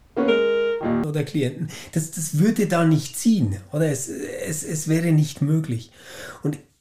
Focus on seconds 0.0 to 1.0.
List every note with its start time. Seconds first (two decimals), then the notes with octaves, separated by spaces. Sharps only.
0.17 A#3 B3 C#4
0.28 G#3 A#4
0.81 D#2 A#2 D#3